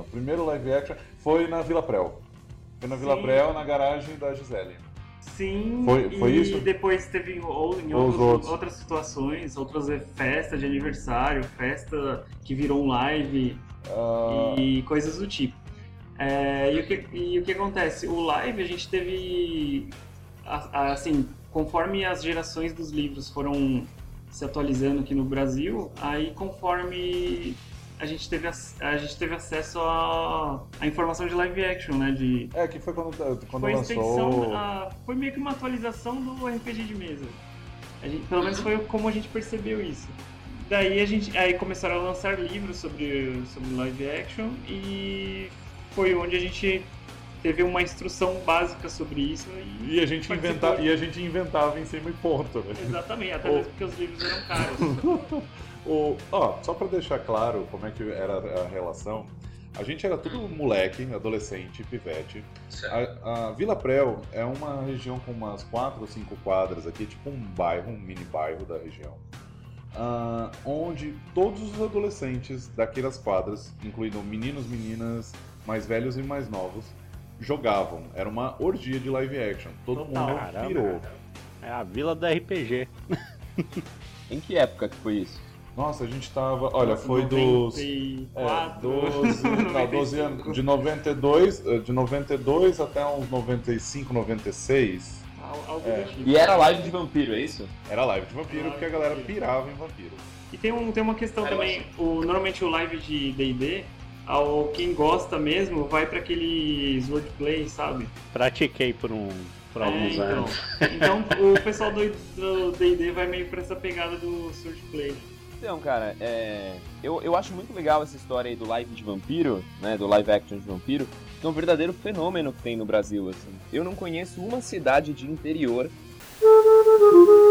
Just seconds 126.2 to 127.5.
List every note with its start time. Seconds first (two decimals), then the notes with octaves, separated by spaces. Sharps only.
126.43 A4
126.64 A4
126.85 A4
126.99 G#4
127.13 F4
127.26 G#4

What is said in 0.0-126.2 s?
O primeiro live action foi na Vila Prel. Foi na Vila Sim. Prel, na garagem da Gisele. Sim, Foi- foi e isso? depois teve ou, em Ou os outros- outros? outras situações, outras eh, festas de aniversário, festa que virou um live Ah, e coisas do tipo. É, e, o que, e o que acontece? O live a gente teve, assim, conforme as gerações dos livros foram se atualizando aqui no Brasil, aí conforme a gente teve, a gente teve acesso à informação de live action, né? De, é, que foi quando, quando foi lançou. extensão, a- foi meio que uma atualização do RPG de mesa. Gente- pelo menos foi como a gente percebeu isso. Daí a gente, aí começaram a lançar livros sobre, sobre live action e foi onde a gente teve uma instrução básica sobre isso. E, E a, gente Participou. inventa, e a gente inventava em cima e ponto. né? exatamente, até Oh. mesmo porque os livros eram caros. O, ó, só pra deixar claro como é que era a relação, a gente era tudo moleque, adolescente, pivete. A, a Vila Prel é uma região com umas quatro ou cinco quadras aqui, tipo um bairro, um mini bairro da região. ah, onde todos os adolescentes daquelas quadras, incluindo meninos, meninas, mais velhos e mais novos, jogavam. Era uma orgia de live action. Todo Total. mundo Caramba. pirou. É a vila do RPG. Em que época que foi isso? Nossa, a gente tava. Olha, foi dos. 94, É, 12, não, 12 anos. De 92, eh, de 92 até uns 95, 96. Al- Algo É. tipo. E era live de vampiro, é isso? Era live de vampiro, porque a galera pirava em vampiro. E tem, um, tem uma questão eu também, o, normalmente o live de D&D, ao quem gosta mesmo, vai pra aqueles wordplay, sabe? Pratiquei por, um, por É, alguns então, anos. então o pessoal do D&D vai meio pra essa pegada do swordplay. Então, cara, é, eu, eu acho muito legal essa história aí do live de vampiro, né? Do live action de vampiro, que é um verdadeiro fenômeno que tem no Brasil, assim. Eu não conheço uma cidade de interior